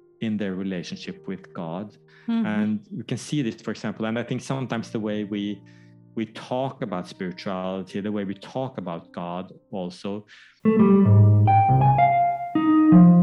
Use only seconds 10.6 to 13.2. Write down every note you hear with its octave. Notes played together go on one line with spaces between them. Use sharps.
A3
G3
G#2
G5
C2
G#5
F5
D#4
F3